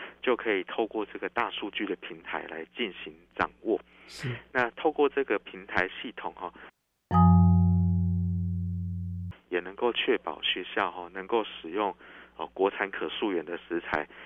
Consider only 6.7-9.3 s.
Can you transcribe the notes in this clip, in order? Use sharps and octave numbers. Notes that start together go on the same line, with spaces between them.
F#2 F3 G#5 D#6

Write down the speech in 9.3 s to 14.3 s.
也能够确保学校哈能够使用哦国产可溯源的食材，